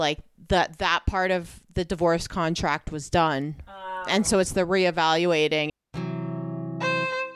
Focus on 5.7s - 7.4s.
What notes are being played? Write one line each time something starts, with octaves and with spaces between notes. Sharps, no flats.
C3 E3 F#3
C5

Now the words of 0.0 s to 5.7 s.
like that that part of the divorce contract was done oh. and so it's the reevaluating.